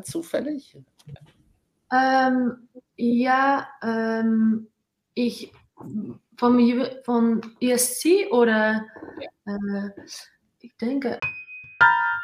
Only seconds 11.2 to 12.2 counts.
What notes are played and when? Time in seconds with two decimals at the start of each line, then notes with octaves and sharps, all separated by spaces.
11.22 D#7
11.81 A#5 B5 F6 G6 A6